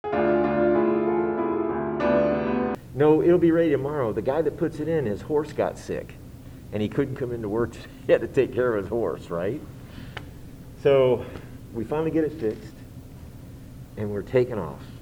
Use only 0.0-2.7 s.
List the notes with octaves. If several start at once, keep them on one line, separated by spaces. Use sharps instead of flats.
G#4
D2 D4 F4
D2 D4 F4
D2 E4 G#4
E3 F4 A4
C3 E4 G#4
D2
D2 B3 D4
C3
B3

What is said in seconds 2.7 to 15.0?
no, it'll be ready tomorrow. The guy that puts it in, his horse got sick, and he couldn't come into work. he had to take care of his horse, right?" So, we finally get it fixed, and we're taking off,